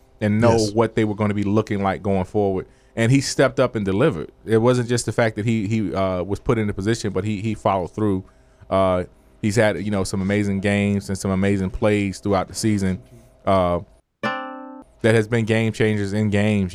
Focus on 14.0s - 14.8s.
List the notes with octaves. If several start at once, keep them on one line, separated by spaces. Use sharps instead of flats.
C4 D4 D5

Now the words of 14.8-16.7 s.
that has been game changers in games.